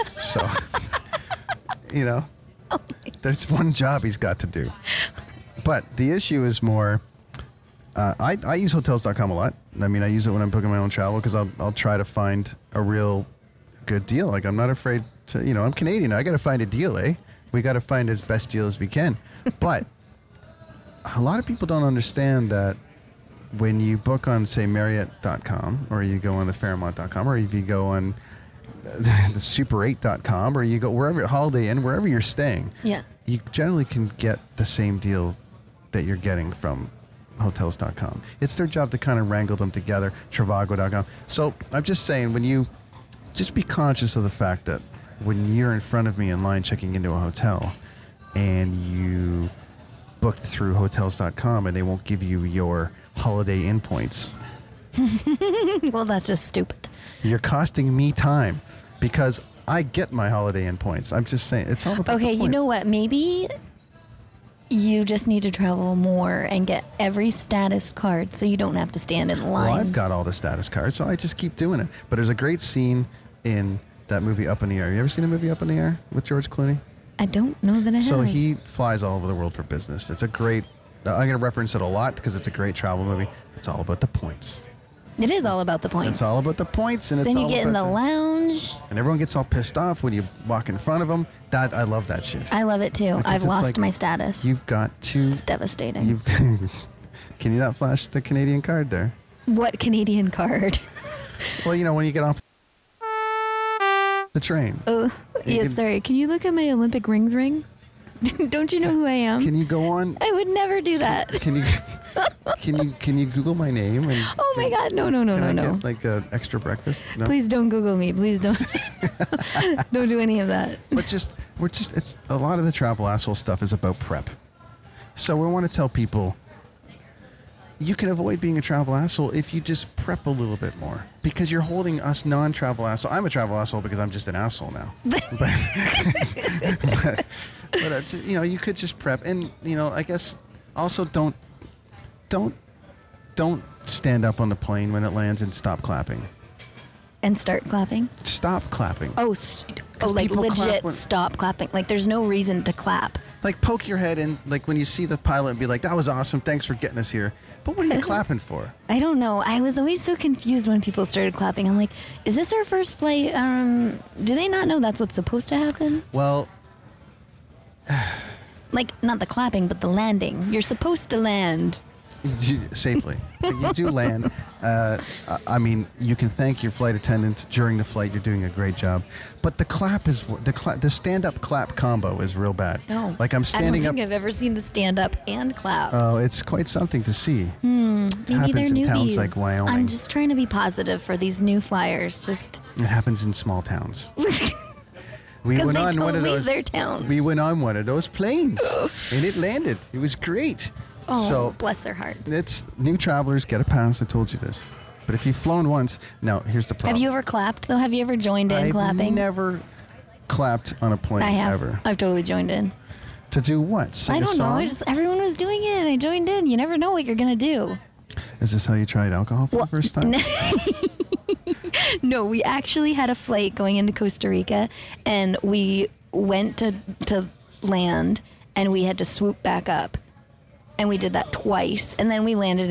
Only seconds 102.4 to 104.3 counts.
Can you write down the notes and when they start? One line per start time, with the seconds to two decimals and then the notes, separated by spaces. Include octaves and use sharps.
103.02 A4
103.80 G4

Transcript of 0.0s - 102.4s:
So, you know, Oh there's one job he's got to do. But the issue is more. Uh, I, I use hotels.com a lot. I mean, I use it when I'm booking my own travel because I'll, I'll try to find a real good deal. Like, I'm not afraid to, you know, I'm Canadian. I got to find a deal, eh? We got to find as best deal as we can. But a lot of people don't understand that when you book on, say, Marriott.com or you go on the Fairmont.com or if you go on the Super8.com or you go wherever, Holiday Inn, wherever you're staying, Yeah. you generally can get the same deal that you're getting from hotels.com. It's their job to kind of wrangle them together, Trivago.com. So I'm just saying, when you just be conscious of the fact that when you're in front of me in line checking into a hotel and you booked through hotels.com and they won't give you your Holiday Inn points, Well, that's just stupid. you're costing me time because I get my Holiday Inn points. I'm just saying, it's all about Okay, you know what? Maybe you just need to travel more and get every status card so you don't have to stand in lines. Well, I've got all the status cards, so I just keep doing it. But there's a great scene in that movie Up in the Air. You ever seen a movie Up in the Air with George Clooney? I don't know that I So have. he flies all over the world for business. It's a great. I'm going to reference it a lot because it's a great travel movie. It's all about the points. It is all about the points. It's all about the points, and it's then you get in the about lounge. and everyone gets all pissed off when you walk in front of them. That I love that shit. I love it too. Because I've lost like my status. You've got to. it's devastating. You've. can you not flash the Canadian card there? what Canadian card? Well, you know when you get off